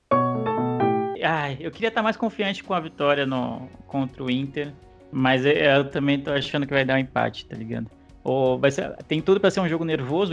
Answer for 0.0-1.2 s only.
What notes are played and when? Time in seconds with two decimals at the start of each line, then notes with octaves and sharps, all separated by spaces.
0.11 B2 C#5 C#6
0.35 A3
0.46 A4 A5
0.57 B2
0.80 A2 G4 G5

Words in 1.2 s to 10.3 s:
Ai, eu queria estar mais confiante com a vitória no, contra o Inter, mas eu, eu também tô achando que vai dar um empate, tá ligado? Ou vai ser, tem tudo para ser um jogo nervoso.